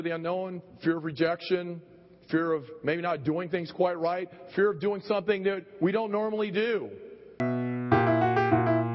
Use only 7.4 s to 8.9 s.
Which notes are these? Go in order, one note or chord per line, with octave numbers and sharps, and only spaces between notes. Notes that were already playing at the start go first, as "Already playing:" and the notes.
Already playing: B2 E5
A#2 G4
E4
F#4
G4
A#2 F#4
E4